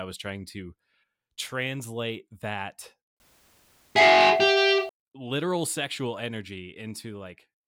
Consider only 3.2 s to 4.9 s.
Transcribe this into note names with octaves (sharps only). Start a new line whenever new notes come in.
F#4 G#4 E5 F#5 C7
G4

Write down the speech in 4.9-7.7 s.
literal sexual energy into like